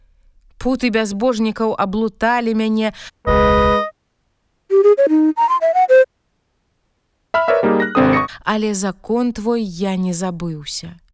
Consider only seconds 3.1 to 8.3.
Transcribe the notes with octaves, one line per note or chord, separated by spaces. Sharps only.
E1 C#2 G#3 B4 D#5
G4
G#4
C#5
D#4
A#5
C6
E5
F#5
C5
E5 B5 F6
A#4 B4 C#5 D5 E5 F6
G3 A#3 D#4 G4 G#4
F#6 A#6
G#1 C3 C4 D4 A4 D#6
C#6 D#6 A#6 C#7